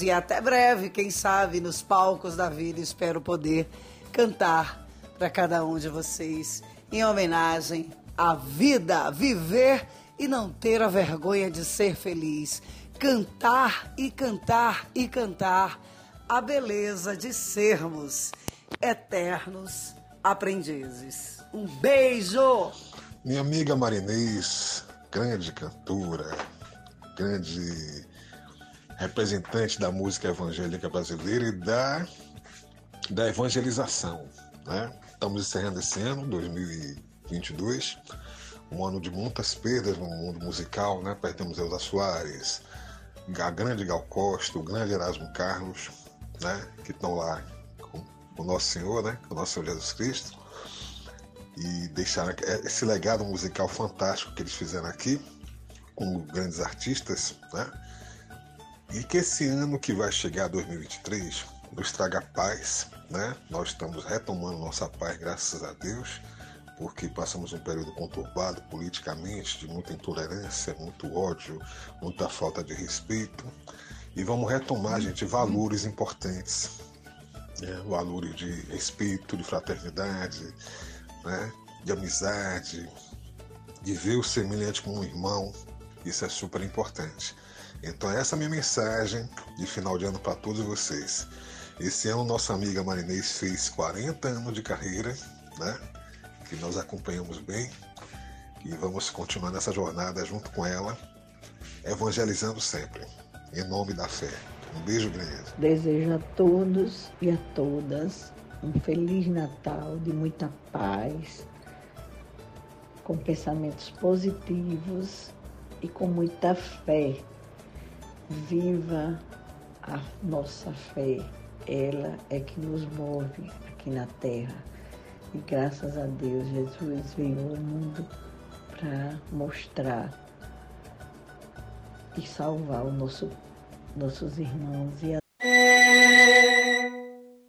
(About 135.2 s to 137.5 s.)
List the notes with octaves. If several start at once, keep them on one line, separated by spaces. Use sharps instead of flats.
B3 B6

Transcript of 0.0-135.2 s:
E até breve, quem sabe, nos palcos da vida, espero poder cantar para cada um de vocês em homenagem à vida, viver e não ter a vergonha de ser feliz. Cantar e cantar e cantar a beleza de sermos eternos aprendizes. Um beijo! Minha amiga Marinês, grande cantora, grande representante da música evangélica brasileira e da, da evangelização. Né? Estamos encerrando esse ano, 2022, um ano de muitas perdas no mundo musical. Né? Perdemos Elza Soares, a grande Gal Costa, o grande Erasmo Carlos, né? que estão lá o nosso Senhor, né? O nosso Senhor Jesus Cristo. E deixaram esse legado musical fantástico que eles fizeram aqui, com grandes artistas, né? E que esse ano que vai chegar, 2023, nos traga paz, né? Nós estamos retomando nossa paz, graças a Deus, porque passamos um período conturbado politicamente, de muita intolerância, muito ódio, muita falta de respeito. E vamos retomar, gente, valores importantes, né, valores de respeito, de fraternidade, né, de amizade, de ver o semelhante como um irmão. Isso é super importante. Então essa é a minha mensagem de final de ano para todos vocês. Esse ano nossa amiga Marinês fez 40 anos de carreira, né? Que nós acompanhamos bem e vamos continuar nessa jornada junto com ela, evangelizando sempre, em nome da fé. Um beijo grande. Desejo a todos e a todas um feliz Natal de muita paz, com pensamentos positivos e com muita fé. Viva a nossa fé, ela é que nos move aqui na terra. E graças a Deus, Jesus veio ao mundo para mostrar e salvar o nosso nossos irmãos e a